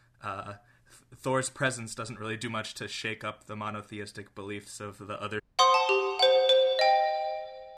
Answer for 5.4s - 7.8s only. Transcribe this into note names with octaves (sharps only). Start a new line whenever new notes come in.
C5 F#5 C6 D#6
A5
G4
C5 F#5
C5
D#5 G5